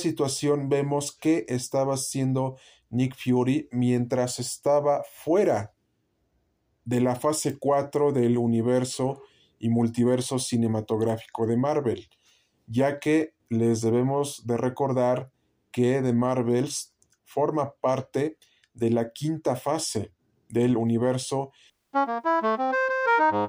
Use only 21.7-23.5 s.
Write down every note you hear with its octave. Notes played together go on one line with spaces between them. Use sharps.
C#4
A#3
E4
A3
C4
C5
C5
A#4
D#4
G#2